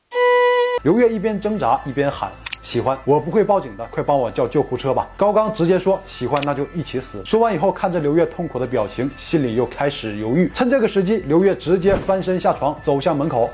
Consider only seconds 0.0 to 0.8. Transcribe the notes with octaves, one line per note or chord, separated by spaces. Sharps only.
B4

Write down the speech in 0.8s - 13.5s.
刘月一边挣扎一边喊。喜欢我不会报警的，快帮我叫救护车吧！高刚直接说喜欢，那就一起死。说完以后，看着刘月痛苦的表情，心里又开始犹豫。趁这个时机，刘月直接翻身下床，走向门口。